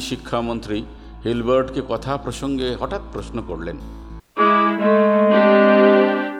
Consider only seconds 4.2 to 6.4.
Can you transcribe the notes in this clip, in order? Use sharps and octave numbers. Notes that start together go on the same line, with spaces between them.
G#3 E4 D6
G#3 A3
C4 D4 G4